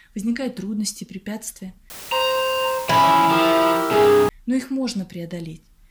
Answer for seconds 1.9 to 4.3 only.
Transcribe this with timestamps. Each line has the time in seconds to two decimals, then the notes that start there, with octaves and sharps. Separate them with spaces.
2.12 C5 A#5
2.89 E3 F3 C#4 E4
3.30 F3 G4 A#4 E6
3.91 G2 C3 G#4